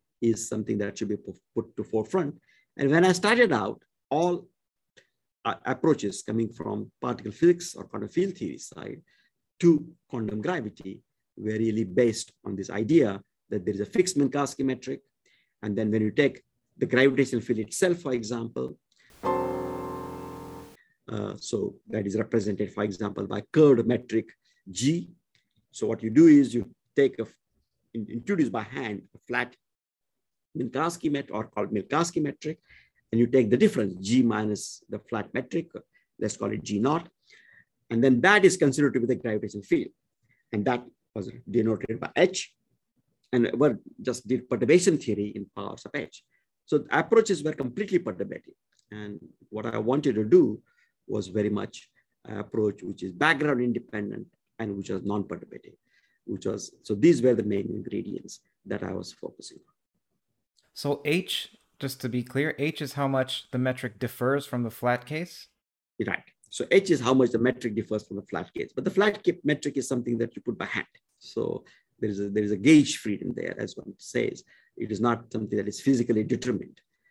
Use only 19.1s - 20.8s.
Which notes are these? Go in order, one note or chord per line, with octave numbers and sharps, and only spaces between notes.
E1 F#3 C4 A5 C6